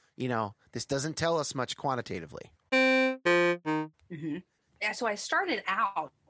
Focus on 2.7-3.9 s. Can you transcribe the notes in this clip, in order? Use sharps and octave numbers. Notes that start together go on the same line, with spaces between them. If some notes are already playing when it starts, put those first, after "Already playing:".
C4
F3
D#3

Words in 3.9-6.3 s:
Mm-hmm so I started out